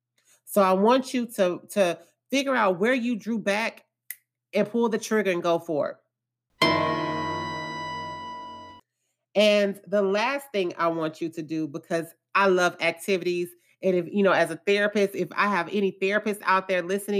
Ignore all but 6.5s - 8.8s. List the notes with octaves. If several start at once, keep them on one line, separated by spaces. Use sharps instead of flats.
F#1 D#3 F3 D#4 E4 B5 C6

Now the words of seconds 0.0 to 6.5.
So I want you to to figure out where you drew back and pull the trigger and go for it.